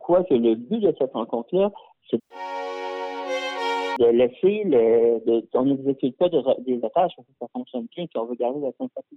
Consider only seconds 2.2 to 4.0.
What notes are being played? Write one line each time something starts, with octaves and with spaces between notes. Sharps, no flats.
C#4 F#4 A#4
C5
A#4